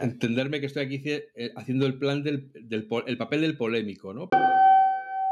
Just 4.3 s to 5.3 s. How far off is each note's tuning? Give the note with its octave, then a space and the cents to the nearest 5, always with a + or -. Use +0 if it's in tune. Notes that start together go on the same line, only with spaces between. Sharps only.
G5 -35